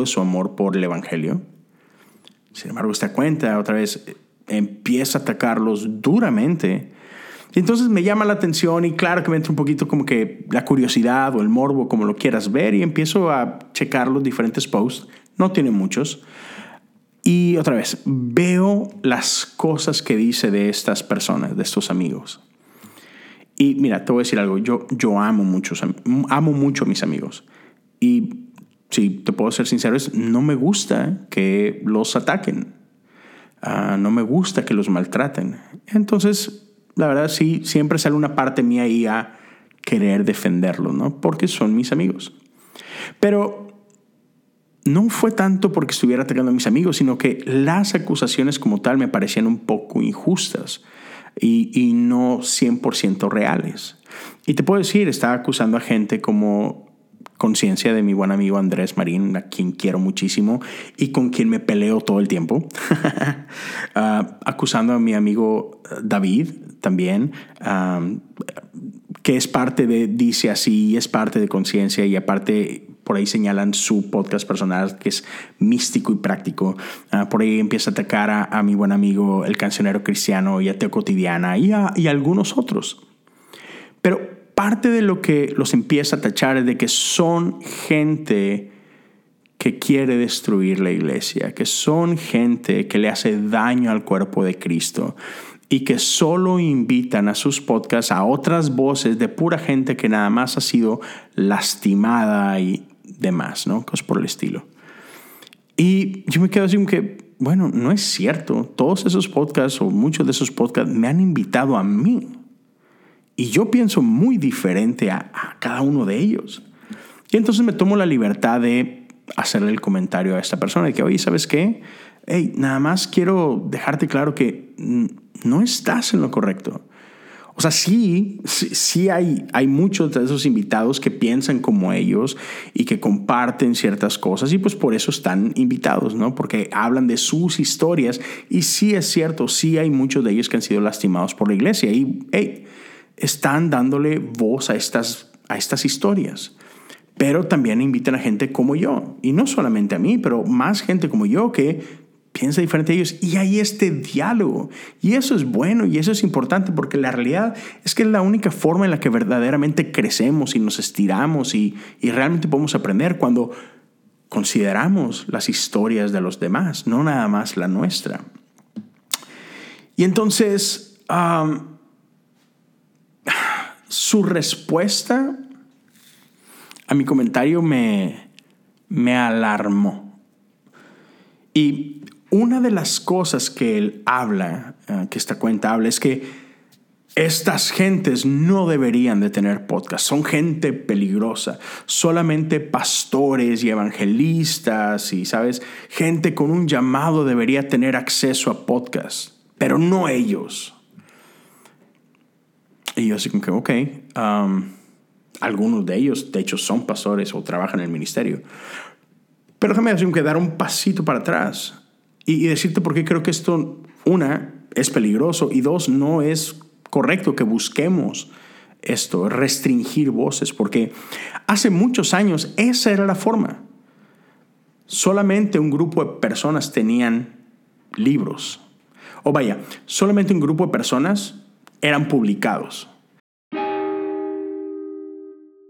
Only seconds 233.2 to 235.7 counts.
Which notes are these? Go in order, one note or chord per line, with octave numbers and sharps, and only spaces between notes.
D#4 G4 D#5 G#5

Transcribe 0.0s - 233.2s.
de su amor por el Evangelio. Sin embargo, esta cuenta otra vez empieza a atacarlos duramente entonces me llama la atención y claro que me entra un poquito como que la curiosidad o el morbo, como lo quieras ver, y empiezo a checar los diferentes posts. No tiene muchos. Y otra vez, veo las cosas que dice de estas personas, de estos amigos. Y mira, te voy a decir algo, yo, yo amo, muchos, amo mucho a mis amigos. Y si te puedo ser sincero, es, no me gusta que los ataquen. Ah, no me gusta que los maltraten. Entonces, la verdad sí, siempre sale una parte mía ahí a querer defenderlo, ¿no? Porque son mis amigos. Pero no fue tanto porque estuviera atacando a mis amigos, sino que las acusaciones como tal me parecían un poco injustas y, y no 100% reales. Y te puedo decir, estaba acusando a gente como conciencia de mi buen amigo Andrés Marín, a quien quiero muchísimo y con quien me peleo todo el tiempo, ah, acusando a mi amigo eh, David también, que es parte de Dice así, es parte de conciencia y aparte por ahí señalan su podcast personal que es místico y práctico. Ah, por ahí empieza a atacar a, mi buen amigo el cancionero cristiano y a Teo Cotidiana y a, y a algunos otros. Pero parte de lo que los empieza a tachar es de que son gente que quiere destruir la iglesia, que son gente que le hace daño al cuerpo de Cristo y que solo invitan a sus podcasts a otras voces de pura gente que nada más ha sido lastimada y demás, ¿no? Cosas por el estilo. Y yo me quedo así como que, bueno, no es cierto. Todos esos podcasts o muchos de esos podcasts me han invitado a mí y yo pienso muy diferente a, cada uno de ellos. Y entonces me tomo la libertad de hacerle el comentario a esta persona de que, oye, ¿sabes qué? Hey, nada más quiero dejarte claro que no estás en lo correcto. O sea, sí, sí hay, hay muchos de esos invitados que piensan como ellos y que comparten ciertas cosas y pues por eso están invitados, ¿no? Porque hablan de sus historias y sí es cierto, sí hay muchos de ellos que han sido lastimados por la iglesia y, están dándole voz a estas, a estas historias. Pero también invitan a gente como yo, y no solamente a mí, pero más gente como yo que piensa diferente a ellos y hay este diálogo. Y eso es bueno y eso es importante porque la realidad es que es la única forma en la que verdaderamente crecemos y nos estiramos y, y realmente podemos aprender cuando consideramos las historias de los demás, no nada más la nuestra. Y entonces, su respuesta a mi comentario me, me alarmó. Y una de las cosas que él habla, eh, que esta cuenta habla, es que estas gentes no deberían de tener podcast, son gente peligrosa, solamente pastores y evangelistas y, ¿sabes? Gente con un llamado debería tener acceso a podcast pero no ellos. Y yo así como que, ok, um, algunos de ellos, de hecho, son pastores o trabajan en el ministerio. Pero déjame decir que dar un pasito para atrás y, y decirte por qué creo que esto, una, es peligroso y dos, no es correcto que busquemos esto, restringir voces, porque hace muchos años esa era la forma. Solamente un grupo de personas tenían libros, o vaya, solamente un grupo de personas eran publicados.